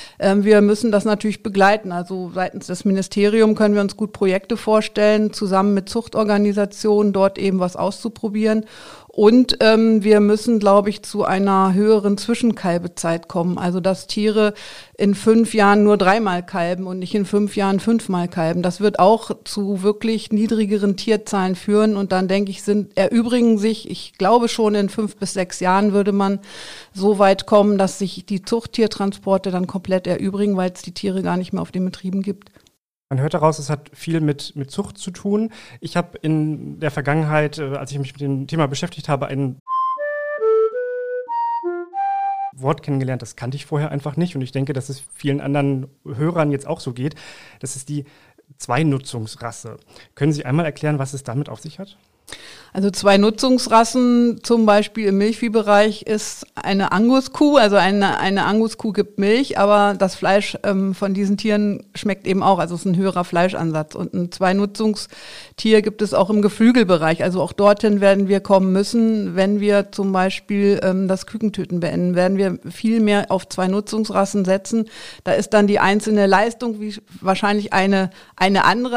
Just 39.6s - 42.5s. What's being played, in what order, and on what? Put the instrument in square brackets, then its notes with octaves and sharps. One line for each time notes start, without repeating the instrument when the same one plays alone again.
[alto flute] C6
D5
A4
B4
A#5
F4
G5